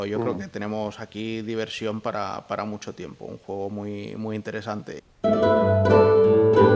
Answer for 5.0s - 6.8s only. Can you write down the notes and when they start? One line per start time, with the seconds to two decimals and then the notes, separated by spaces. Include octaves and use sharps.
5.24 A3 E5
5.33 D5
5.42 B4 E5
5.57 G2
5.85 B4
5.90 G3 A4 D5
6.24 A2
6.53 A4
6.56 D4 G4 B4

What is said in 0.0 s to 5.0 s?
yo creo que tenemos aquí diversión para, para mucho tiempo. Un juego muy, muy interesante.